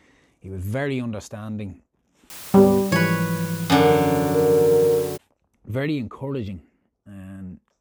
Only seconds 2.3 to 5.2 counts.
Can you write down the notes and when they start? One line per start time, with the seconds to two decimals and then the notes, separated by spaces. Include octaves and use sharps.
2.54 D2 G#2 G3 B3
2.92 G#2 E3 F3 B4 C#5
3.70 F#2 D3
4.34 A#4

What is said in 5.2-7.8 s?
very encouraging, and